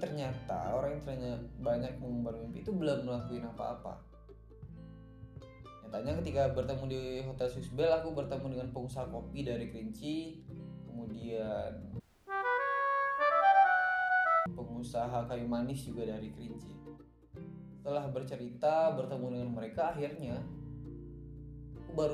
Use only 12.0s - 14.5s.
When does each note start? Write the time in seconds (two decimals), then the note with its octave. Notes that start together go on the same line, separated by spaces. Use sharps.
12.29 G4
12.43 B4
12.59 C#5
13.20 D5
13.31 E5
13.42 G5
13.53 G5
13.64 F#5
14.10 F#5
14.26 E5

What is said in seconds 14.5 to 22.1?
pengusaha kayu manis juga dari Kerinci. Setelah bercerita bertemu dengan mereka akhirnya baru